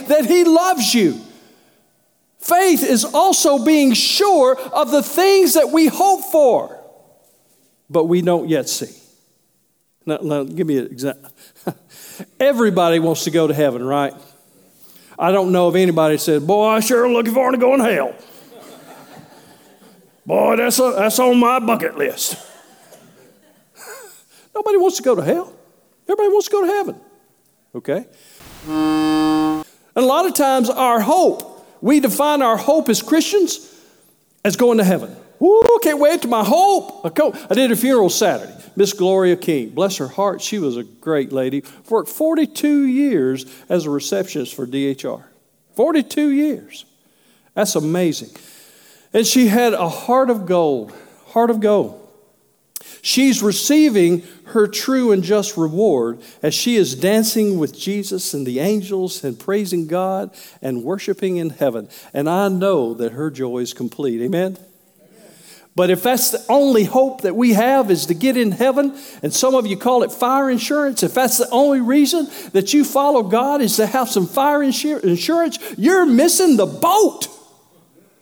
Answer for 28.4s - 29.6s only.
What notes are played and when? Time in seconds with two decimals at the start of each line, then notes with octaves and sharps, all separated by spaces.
28.64 D#3